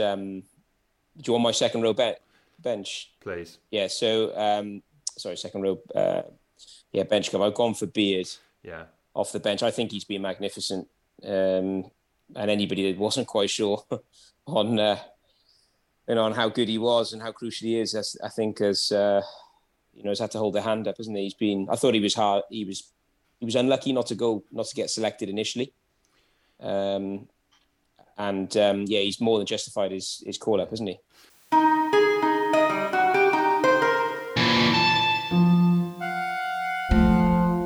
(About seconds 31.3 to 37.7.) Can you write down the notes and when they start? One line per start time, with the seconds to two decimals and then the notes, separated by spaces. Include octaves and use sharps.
31.52 D#4
31.93 G#4
32.22 D#4
32.53 D#5
32.70 G3
32.93 F#4
33.14 G4
33.33 D#4
33.64 C5
33.82 A#4
34.37 A#2 E3
34.74 A5
35.31 F3
36.01 F5 F#5
36.91 F3 A3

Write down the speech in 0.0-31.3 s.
Um, do you want my second row be- bench? Please. Yeah. So, um, sorry, second row. Uh, yeah, bench cover. I've gone for Beard Yeah, off the bench. I think he's been magnificent. Um, and anybody that wasn't quite sure on uh, you know on how good he was and how crucial he is, as, I think as uh, you know has had to hold their hand up, hasn't he? He's been. I thought he was hard. He was he was unlucky not to go not to get selected initially. Um, and um, yeah, he's more than justified his his call up, isn't he?